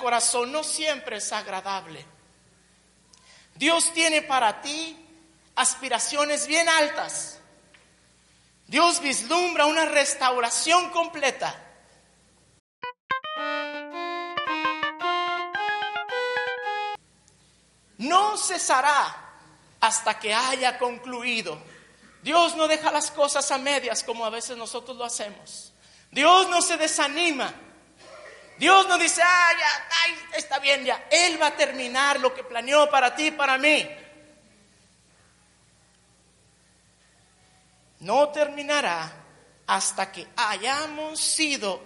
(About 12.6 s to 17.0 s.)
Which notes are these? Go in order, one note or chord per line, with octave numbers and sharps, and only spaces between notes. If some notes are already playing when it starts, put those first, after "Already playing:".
B4
C5
D#5
D4
F4
D5
D#4 C5
C5
D5
F4 F5
F5
G#4 G5
G#5
G5
F5
B4 G5
G#5
G5
G#5
G#4